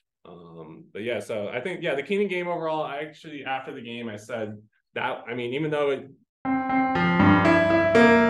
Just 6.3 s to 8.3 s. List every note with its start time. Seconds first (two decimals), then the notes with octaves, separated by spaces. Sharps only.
6.45 C4
6.69 C4
6.95 F3
7.19 G2
7.45 E4
7.70 E4
7.95 A#3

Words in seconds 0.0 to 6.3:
Um, but yeah, so I think yeah, the Keenan game overall, I actually after the game I said that I mean, even though it